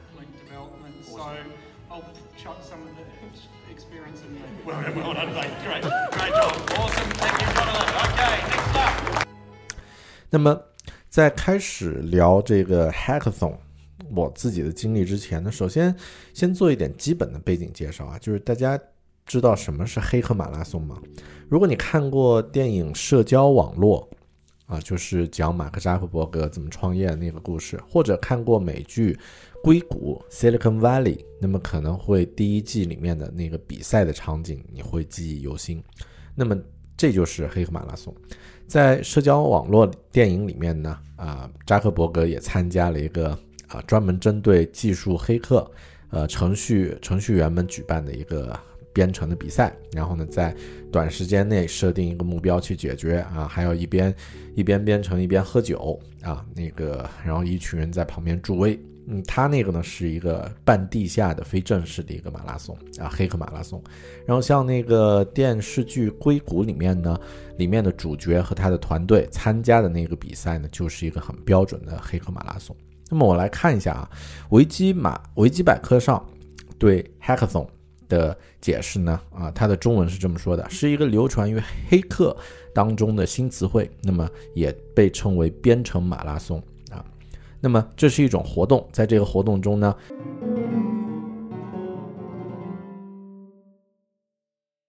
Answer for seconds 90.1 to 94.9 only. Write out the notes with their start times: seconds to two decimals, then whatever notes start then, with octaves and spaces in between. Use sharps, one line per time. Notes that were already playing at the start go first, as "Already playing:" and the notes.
Already playing: C4 D4
90.19 C#3 E3
90.41 D#2 A3 B3
90.56 G#3 A#3
90.63 C#3 E3
90.70 G3 A3
90.85 D#2
91.07 D#3
91.29 D#2
91.51 D#3 F#3
91.62 G3
91.73 F2 F#3 G#3
91.94 D3 F3
92.16 F2 F#3
92.28 F3
92.33 G3
92.38 D3 F3 F#3
92.48 F3 G3
92.60 F2 F3 G3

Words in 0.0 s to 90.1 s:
Link development. Awesome. So I'll chuck some of the experience in there. Well, well done, mate. Great. Great job. Awesome. Thank you, Jonathan. Okay, next up. 那么，在开始聊这个 hackathon 我自己的经历之前呢，首先先做一点基本的背景介绍啊，就是大家知道什么是黑客马拉松吗？如果你看过电影《社交网络》啊，就是讲马克扎克伯格怎么创业的那个故事，或者看过美剧《硅谷》（Silicon Valley），那么可能会第一季里面的那个比赛的场景你会记忆犹新。那么这就是黑客马拉松。在社交网络电影里面呢，啊，扎克伯格也参加了一个啊专门针对技术黑客，呃程序程序员们举办的一个编程的比赛。然后呢，在短时间内设定一个目标去解决啊，还有一边一边编程一边喝酒啊，那个然后一群人在旁边助威。嗯，他那个呢是一个半地下的非正式的一个马拉松啊，黑客马拉松。然后像那个电视剧《硅谷》里面呢，里面的主角和他的团队参加的那个比赛呢，就是一个很标准的黑客马拉松。那么我来看一下啊，维基马维基百科上 对 hackathon 的解释呢，啊，它的中文是这么说的，是一个流传于黑客当中的新词汇，那么也被称为编程马拉松啊。那么这是一种活动，在这个活动中呢，